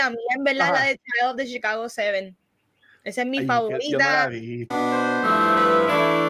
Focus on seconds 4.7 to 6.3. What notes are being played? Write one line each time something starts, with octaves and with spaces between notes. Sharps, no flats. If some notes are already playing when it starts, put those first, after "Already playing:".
Already playing: B2 B3 D4
C5
G2 F3 A3 E4
B4
E3 A3 D4 E4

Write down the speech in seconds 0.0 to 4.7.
la mía, en verdad, Ajá. la de Child of the Chicago Seven. Esa es mi Ay, que favorita,